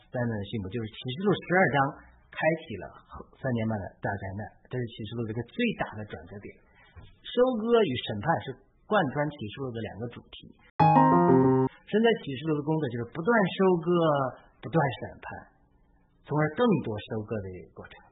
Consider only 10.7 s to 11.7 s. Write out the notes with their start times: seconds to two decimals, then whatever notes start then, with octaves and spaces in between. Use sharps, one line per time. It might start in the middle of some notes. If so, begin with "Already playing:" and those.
10.80 D#3 G#5
10.95 C4 A#5
11.12 F3
11.28 C3
11.43 C3